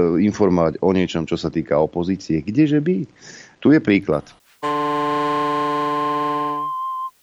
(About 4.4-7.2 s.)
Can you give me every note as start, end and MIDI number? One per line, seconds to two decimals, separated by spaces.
4.63 6.65 50
4.63 7.06 84